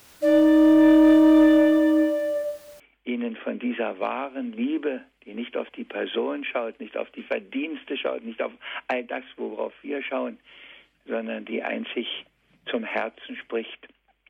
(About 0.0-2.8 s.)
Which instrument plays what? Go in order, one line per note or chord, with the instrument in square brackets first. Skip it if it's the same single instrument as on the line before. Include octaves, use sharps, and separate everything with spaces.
[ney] D#4 [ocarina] D5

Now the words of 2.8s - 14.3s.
ihnen von dieser wahren Liebe, die nicht auf die Person schaut, nicht auf die Verdienste schaut, nicht auf all das, worauf wir schauen, sondern die einzig zum Herzen spricht.